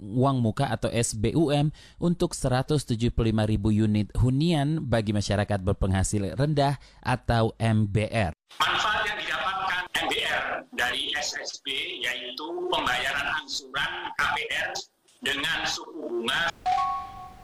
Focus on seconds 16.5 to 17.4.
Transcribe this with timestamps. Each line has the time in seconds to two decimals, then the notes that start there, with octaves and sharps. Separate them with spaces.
16.66 F#5
16.72 G5
16.78 C#6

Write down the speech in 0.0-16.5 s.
uang muka atau SBUM untuk 175 ribu unit hunian bagi masyarakat berpenghasil rendah atau MBR. Manfaat yang didapatkan MBR dari SSB yaitu pembayaran angsuran KPR dengan suku bunga